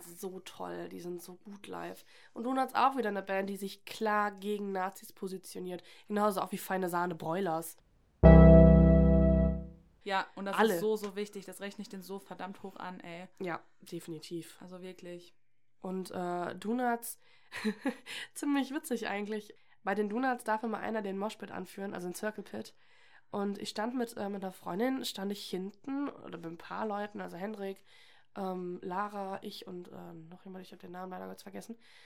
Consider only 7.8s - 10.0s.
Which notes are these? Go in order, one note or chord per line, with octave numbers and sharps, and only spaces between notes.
C2 E3 E5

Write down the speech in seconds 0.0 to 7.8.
sind so toll, die sind so gut live. Und Donuts auch wieder eine Band, die sich klar gegen Nazis positioniert. Genauso auch wie Feine Sahne Broilers.